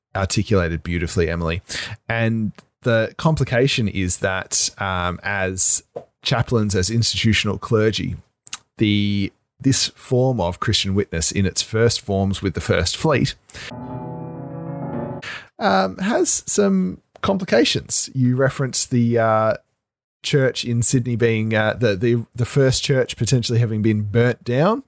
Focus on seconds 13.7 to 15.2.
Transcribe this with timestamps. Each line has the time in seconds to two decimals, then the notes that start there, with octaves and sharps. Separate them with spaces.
13.71 F#2 B2
13.80 C3
13.87 B2 E3
14.02 E3
14.19 E3
14.35 C#3
14.50 E3
14.66 C#3
14.82 F#2
14.93 A#2
14.99 B2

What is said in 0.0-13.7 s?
articulated beautifully, Emily. And the complication is that um, as chaplains, as institutional clergy, the this form of Christian witness in its first forms with the First Fleet